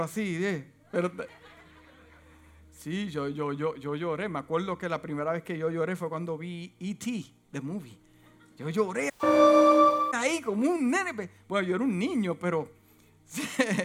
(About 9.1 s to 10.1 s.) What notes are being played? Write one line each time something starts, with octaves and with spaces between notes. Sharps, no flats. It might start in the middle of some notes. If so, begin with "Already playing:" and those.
D#4 C5 D5 D6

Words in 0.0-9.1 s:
así. Eh, pero, sí, yo, yo, yo, yo lloré. Me acuerdo que la primera vez que yo lloré fue cuando vi E.T., The Movie. Yo lloré